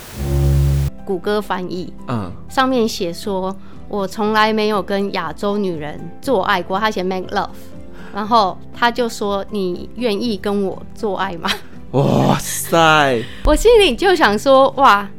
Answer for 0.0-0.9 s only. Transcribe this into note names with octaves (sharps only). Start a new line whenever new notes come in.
C#2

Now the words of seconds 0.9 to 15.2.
谷歌翻译，嗯，上面写说 我从来没有跟亚洲女人做爱过，他写 make love，然后他就说你愿意跟我做爱吗？哇塞！我心里就想说哇。